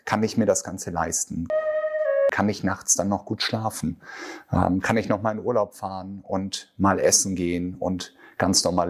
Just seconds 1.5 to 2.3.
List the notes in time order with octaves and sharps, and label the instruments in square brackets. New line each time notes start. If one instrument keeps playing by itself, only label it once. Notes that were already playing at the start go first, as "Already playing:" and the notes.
Already playing: [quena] D#5
D#5
C#5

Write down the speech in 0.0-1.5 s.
Kann ich mir das Ganze leisten?